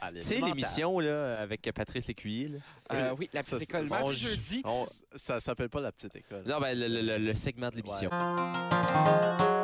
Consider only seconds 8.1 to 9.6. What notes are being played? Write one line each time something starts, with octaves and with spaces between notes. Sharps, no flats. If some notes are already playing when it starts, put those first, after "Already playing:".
Already playing: F3
F4
C4
A#4
A#2 F3
F3
C4
D#3
F3 G#3
F#4
F#3 G#3